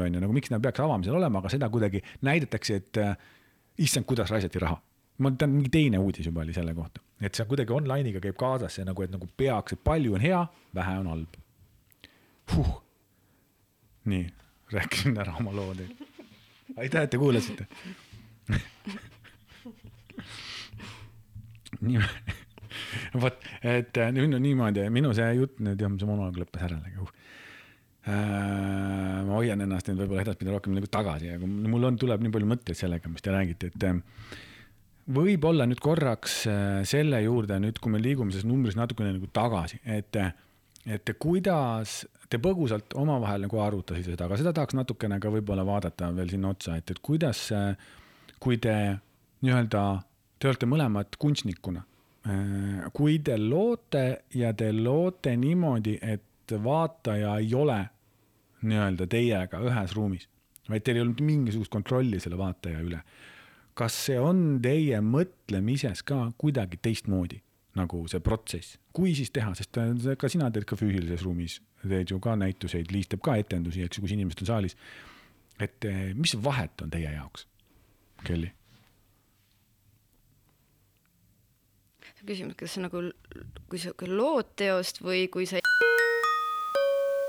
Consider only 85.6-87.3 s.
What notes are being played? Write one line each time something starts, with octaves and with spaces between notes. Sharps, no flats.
F#6
A#4
A#6
D#6
C#5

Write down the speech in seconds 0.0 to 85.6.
on ju, nagu miks nad peaks avamisel olema, aga seda kuidagi näidatakse, et äh, issand, kuidas raisati raha. Ma tean, mingi teine uudis juba oli selle kohta, et see kuidagi online'iga käib kaasas see nagu, et nagu peaks, et palju on hea, vähe on halb. Huh.. nii, rääkisin ära oma loo teile. aitäh, et te kuulasite. Nii, vot, et nüüd on niimoodi, minu see jutt nüüd jah, see monoloog lõppes ära uh. Ma hoian ennast nüüd võib-olla edaspidi rohkem nagu tagasi, aga mul on, tuleb nii palju mõtteid sellega, mis te räägite, et võib-olla nüüd korraks äh, selle juurde nüüd, kui me liigume selles numbris natukene nagu tagasi, et, et kuidas te põgusalt omavahel nagu arutasite seda, aga seda tahaks natukene ka võib-olla vaadata veel sinna otsa, et, et kuidas, kui te nii-öelda, te olete mõlemad kunstnikuna. Äh, kui te loote ja te loote niimoodi, et vaataja ei ole nii-öelda teiega ühes ruumis, vaid teil ei olnud mingisugust kontrolli selle vaataja üle kas see on teie mõtlemises ka kuidagi teistmoodi, nagu see protsess, kui siis teha, sest ka sina teed ka füüsilises ruumis, teed ju ka näituseid, Liis teeb ka etendusi, eks ju, kus inimesed on saalis. et äh, mis vahet on teie jaoks, Kelly? küsimus, kas sa nagu, kui sa lood teost või kui sa